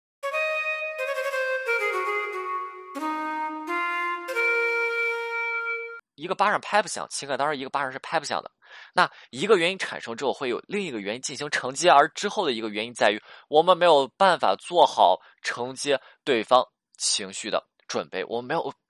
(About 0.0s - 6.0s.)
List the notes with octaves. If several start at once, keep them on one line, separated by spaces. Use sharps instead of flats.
C#5
D#5
C5
C#5
C5
C#5
C5
A#4
G#4
F#4
G#4
F#4
C#4
D#4
F4
C5
A#4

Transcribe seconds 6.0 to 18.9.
一个巴掌拍不响，情感当然一个巴掌是拍不响的。那一个原因产生之后，会有另一个原因进行承接，而之后的一个原因在于我们没有办法做好承接对方情绪的准备，我们没有